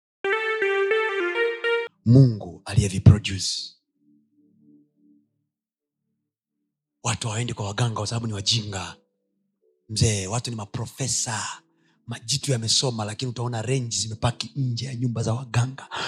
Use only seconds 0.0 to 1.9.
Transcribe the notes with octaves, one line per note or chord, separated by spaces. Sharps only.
G4
A4
G4
A4
G4
F4
A#4
A#4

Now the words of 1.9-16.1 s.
mungu aliyeviproduce. Watu hawaendi kwa waganga kwa sababu ni wajinga. Mzee watu ni maprofesa. Majitu yamesoma lakini utaona renji zimepaki nje ya nyumba za waganga.